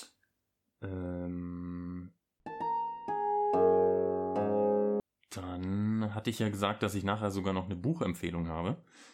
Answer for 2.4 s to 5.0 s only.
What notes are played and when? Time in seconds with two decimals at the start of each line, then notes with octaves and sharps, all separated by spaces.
2.46 A5
2.60 A#5
3.08 G#4
3.53 F#2
4.36 G#2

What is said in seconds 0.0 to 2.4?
ähm,